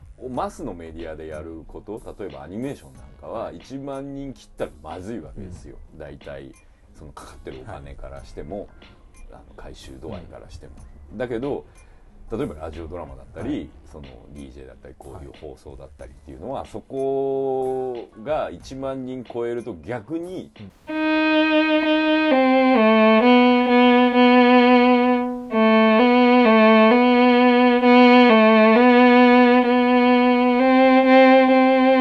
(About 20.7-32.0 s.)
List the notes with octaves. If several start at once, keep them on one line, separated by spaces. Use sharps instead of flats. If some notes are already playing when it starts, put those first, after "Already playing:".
D#4
D#4
C4
A3
B3
B3
B3
A3
B3
A3
B3
B3
A3
B3
B3
C4
C4
C4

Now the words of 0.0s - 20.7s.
マスのメディアでやること例えばアニメーションなんかは1万人切ったらまずいわけですよ、大体 そのかかってるお金からしても、あの回収度合いからしても、だけど 例えばラジオドラマだったり、その DJ だったりこういう放送だったりっていうのは、そこが1万人超えると逆に